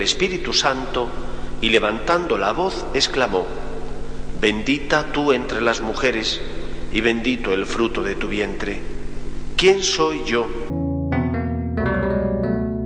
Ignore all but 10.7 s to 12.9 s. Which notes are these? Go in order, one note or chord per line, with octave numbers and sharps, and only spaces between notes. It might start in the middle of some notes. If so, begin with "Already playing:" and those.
Already playing: E2 C#3 E3 C#4
E2 B2 C4
A#3
C2 B2 A3
G3
F#3
G3
G#3
C#2 B2 A3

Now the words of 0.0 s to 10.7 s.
Espíritu Santo y levantando la voz exclamó, Bendita tú entre las mujeres y bendito el fruto de tu vientre. ¿Quién soy yo